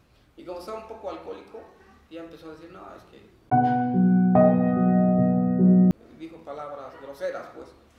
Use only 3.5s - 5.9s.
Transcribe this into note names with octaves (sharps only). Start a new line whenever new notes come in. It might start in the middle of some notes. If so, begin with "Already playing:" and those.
B2 F#5
F#3
B2 D#5
F#3
B2
F#3